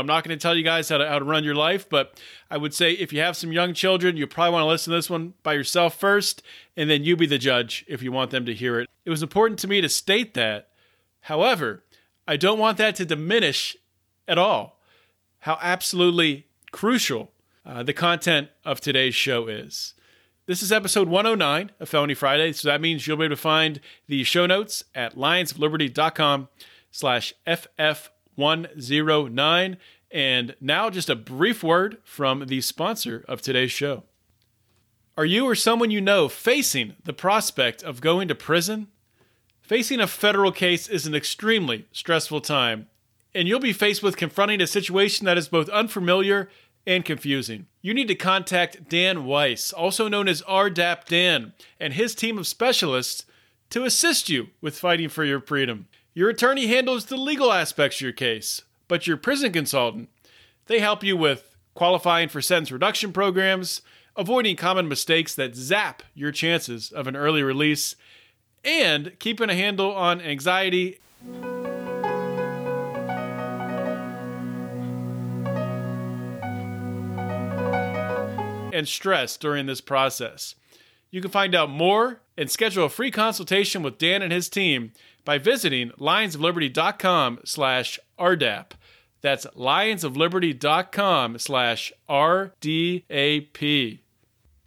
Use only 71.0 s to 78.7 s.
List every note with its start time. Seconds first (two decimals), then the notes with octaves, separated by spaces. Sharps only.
71.21 C#3 F#3 B3
71.43 B4
71.65 C#5
71.86 B4
72.03 G#4
72.08 B4
72.37 B4
72.66 B4
72.94 B2 F#3 B3 C#5
73.09 F#5
73.17 D#5
73.38 D#5
73.60 F#5
73.69 D#5
73.78 C#5
73.86 D#5
74.69 B2 F#3 B3
75.46 C#5
75.56 D#5
76.42 G#2 F#3 B3 F#5
77.18 F#5
77.29 D#5
77.51 C#5
77.58 B4
77.66 C#5
77.73 F#5
77.94 D#5
78.09 B4
78.16 G#2 G#3 B3 C#5
78.38 G#4